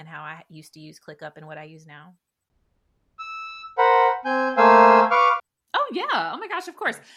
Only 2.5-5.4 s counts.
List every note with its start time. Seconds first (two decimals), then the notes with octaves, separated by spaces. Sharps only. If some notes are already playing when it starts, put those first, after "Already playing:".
3.19 E6
3.78 A#4 C5 F#5 B5
4.25 C4 G#5 G6
4.57 A3 A#3 C5 F5 G#5 E6
5.11 B4 F5 C#6 D6 F6